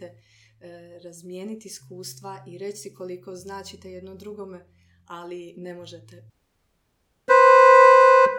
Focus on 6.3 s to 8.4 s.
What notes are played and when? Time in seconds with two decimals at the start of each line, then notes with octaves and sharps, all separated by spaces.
7.29 B4 C5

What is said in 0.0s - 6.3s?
e, razmijeniti iskustva i reći si koliko značite jedno drugome, ali ne možete.